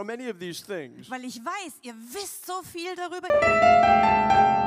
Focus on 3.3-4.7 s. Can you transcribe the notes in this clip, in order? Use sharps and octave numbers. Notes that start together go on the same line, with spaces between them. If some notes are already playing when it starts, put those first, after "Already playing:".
Already playing: D5
E5
F5
G5
A5
G5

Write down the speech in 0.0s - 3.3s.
many of these things. Weil ich weiß, ihr wisst so viel darüber,